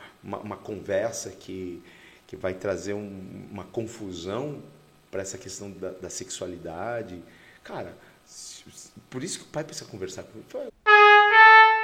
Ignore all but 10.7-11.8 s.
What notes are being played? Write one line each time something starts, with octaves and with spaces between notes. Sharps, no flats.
G#4
A4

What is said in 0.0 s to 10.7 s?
uma, uma conversa que que vai trazer um, uma confusão para essa questão da, da, sexualidade. Cara, por isso que o pai precisa conversar com ele.